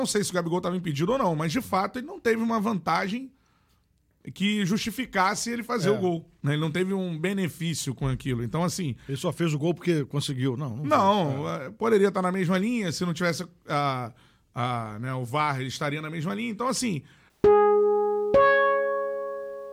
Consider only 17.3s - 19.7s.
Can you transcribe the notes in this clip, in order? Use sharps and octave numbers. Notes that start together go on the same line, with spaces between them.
G#4
C#5